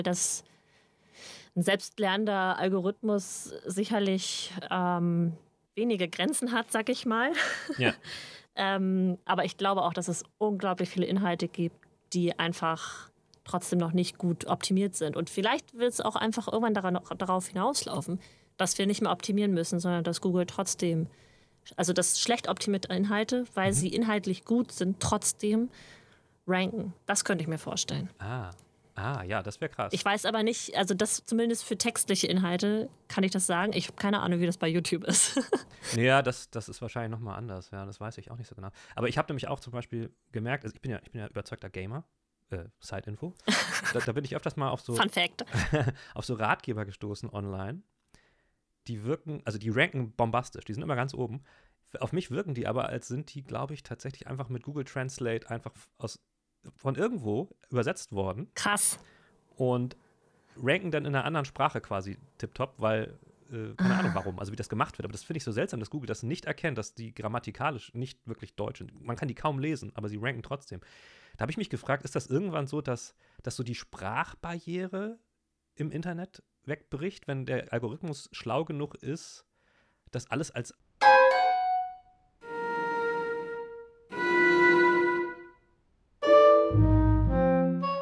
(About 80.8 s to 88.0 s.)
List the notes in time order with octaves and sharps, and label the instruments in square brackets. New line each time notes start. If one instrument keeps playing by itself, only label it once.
[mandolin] C5 G#5 B5
F#5
[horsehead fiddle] A#4
F4 B4
[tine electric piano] E4 A4 B4 [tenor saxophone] D5
[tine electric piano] A1 G#2 E3 [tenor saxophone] D#4
[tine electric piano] F3 [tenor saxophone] C4
[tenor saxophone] C#5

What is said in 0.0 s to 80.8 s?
dass ein selbstlernender Algorithmus sicherlich ähm, wenige Grenzen hat, sag ich mal. Ja. ähm, aber ich glaube auch, dass es unglaublich viele Inhalte gibt, die einfach trotzdem noch nicht gut optimiert sind. Und vielleicht wird es auch einfach irgendwann daran, darauf hinauslaufen, dass wir nicht mehr optimieren müssen, sondern dass Google trotzdem, also dass schlecht optimierte Inhalte, weil mhm. sie inhaltlich gut sind, trotzdem ranken. Das könnte ich mir vorstellen. Ah. Ah, ja, das wäre krass. Ich weiß aber nicht, also das zumindest für textliche Inhalte kann ich das sagen. Ich habe keine Ahnung, wie das bei YouTube ist. ja, das, das ist wahrscheinlich nochmal anders. Ja, das weiß ich auch nicht so genau. Aber ich habe nämlich auch zum Beispiel gemerkt, also ich bin ja, ich bin ja überzeugter Gamer. Äh, Side-Info. Da, da, bin ich öfters mal auf so, Fun Fact. auf so Ratgeber gestoßen online. Die wirken, also die ranken bombastisch, die sind immer ganz oben. Auf mich wirken die aber, als sind die, glaube ich, tatsächlich einfach mit Google Translate einfach aus von irgendwo übersetzt worden. Krass. Und ranken dann in einer anderen Sprache quasi tipptopp, weil, äh, keine ah. Ahnung warum, also wie das gemacht wird. Aber das finde ich so seltsam, dass Google das nicht erkennt, dass die grammatikalisch nicht wirklich deutsch sind. Man kann die kaum lesen, aber sie ranken trotzdem. Da habe ich mich gefragt, ist das irgendwann so, dass, dass so die Sprachbarriere im Internet wegbricht, wenn der Algorithmus schlau genug ist, das alles als